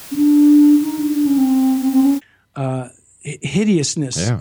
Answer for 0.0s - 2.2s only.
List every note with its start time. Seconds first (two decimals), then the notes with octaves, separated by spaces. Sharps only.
0.12 C#4
0.16 D4
0.82 D#4
0.99 D4
1.15 D4
1.26 C#4
1.37 C4
1.81 C4
1.92 C4
2.03 C#4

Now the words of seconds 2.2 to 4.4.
uh, hideousness Yeah.